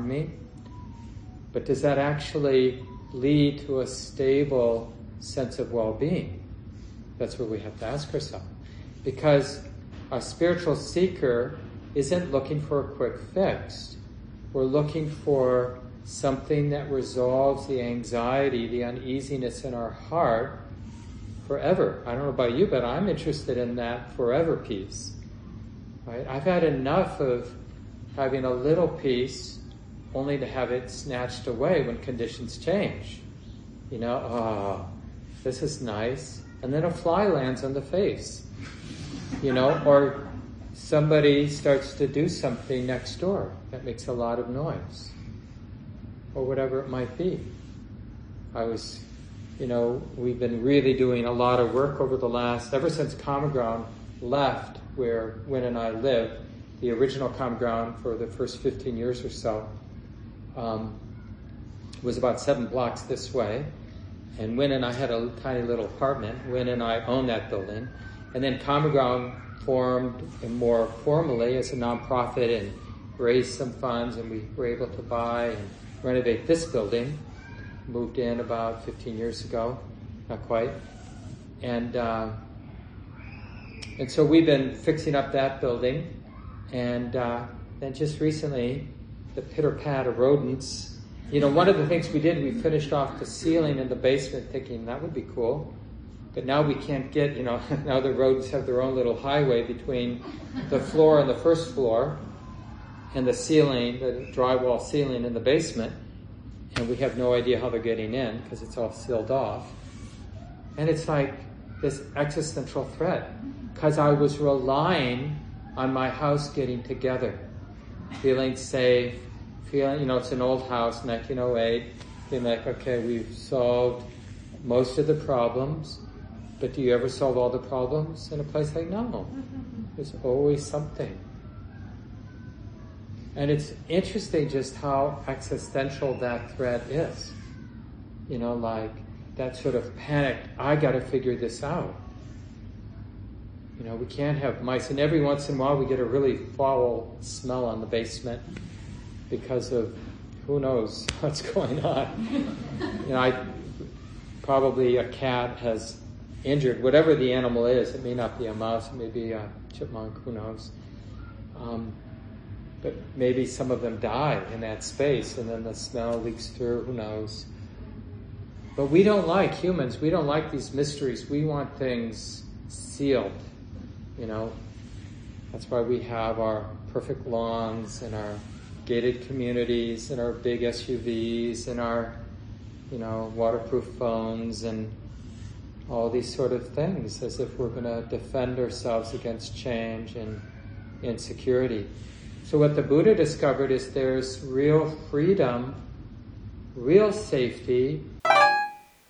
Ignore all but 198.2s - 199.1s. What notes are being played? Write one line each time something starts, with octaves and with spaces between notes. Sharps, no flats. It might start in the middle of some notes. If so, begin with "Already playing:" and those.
E5
G5
D5
G#5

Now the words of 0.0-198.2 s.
me. But does that actually lead to a stable sense of well-being? That's what we have to ask ourselves. Because a spiritual seeker isn't looking for a quick fix. We're looking for something that resolves the anxiety, the uneasiness in our heart forever. I don't know about you, but I'm interested in that forever peace. Right? I've had enough of having a little peace only to have it snatched away when conditions change. You know, oh, this is nice. And then a fly lands on the face. You know, or somebody starts to do something next door that makes a lot of noise. Or whatever it might be. I was you know, we've been really doing a lot of work over the last, ever since Common Ground left where Win and I lived, the original Common Ground for the first 15 years or so, um, was about seven blocks this way. And Win and I had a tiny little apartment. Win and I owned that building. And then Common Ground formed more formally as a nonprofit and raised some funds and we were able to buy and renovate this building moved in about 15 years ago, not quite. And, uh, and so we've been fixing up that building. And uh, then just recently, the pitter pat of rodents. You know, one of the things we did, we finished off the ceiling in the basement thinking that would be cool. But now we can't get, you know, now the rodents have their own little highway between the floor and the first floor and the ceiling, the drywall ceiling in the basement and we have no idea how they're getting in because it's all sealed off. And it's like this existential threat because I was relying on my house getting together, feeling safe, feeling, you know, it's an old house, 1908, feeling like, okay, we've solved most of the problems, but do you ever solve all the problems in a place like no? There's always something. And it's interesting just how existential that threat is. You know, like that sort of panic, I gotta figure this out. You know, we can't have mice, and every once in a while we get a really foul smell on the basement because of who knows what's going on. you know, I probably a cat has injured whatever the animal is. It may not be a mouse, it may be a chipmunk, who knows. Um, but maybe some of them die in that space, and then the smell leaks through. Who knows? But we don't like humans. We don't like these mysteries. We want things sealed. You know, that's why we have our perfect lawns and our gated communities and our big SUVs and our, you know, waterproof phones and all these sort of things as if we're going to defend ourselves against change and insecurity. So what the Buddha discovered is there's real freedom, real safety,